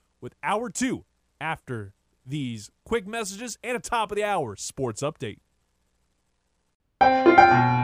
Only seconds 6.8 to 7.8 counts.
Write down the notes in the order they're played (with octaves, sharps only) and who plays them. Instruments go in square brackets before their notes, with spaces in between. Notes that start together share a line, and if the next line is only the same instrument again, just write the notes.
[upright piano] C4 [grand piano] G5
[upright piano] F4
[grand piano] G5
[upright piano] B2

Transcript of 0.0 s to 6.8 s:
with hour two after these quick messages and a top of the hour sports update.